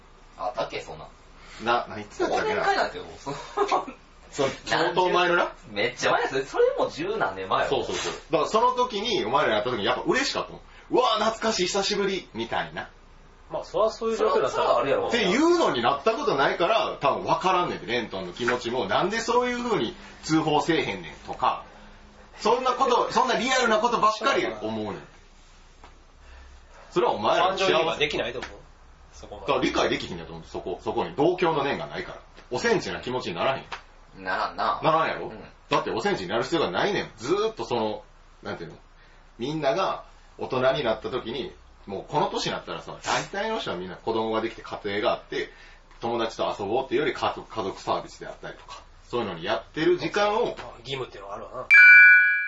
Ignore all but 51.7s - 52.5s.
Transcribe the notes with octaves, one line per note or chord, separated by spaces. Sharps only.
F#6 G#6 D7